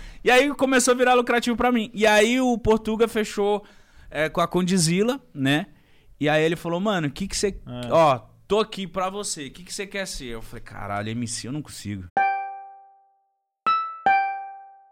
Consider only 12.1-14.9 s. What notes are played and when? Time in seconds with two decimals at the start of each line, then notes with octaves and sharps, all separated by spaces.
12.17 G5
13.67 E6
14.06 G5